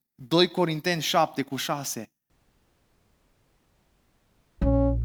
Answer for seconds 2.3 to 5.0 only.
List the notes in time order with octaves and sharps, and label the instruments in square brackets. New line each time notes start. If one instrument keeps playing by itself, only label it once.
[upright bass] A#1 [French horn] C#4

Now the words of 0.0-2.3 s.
2 Corinteni 7 cu 6.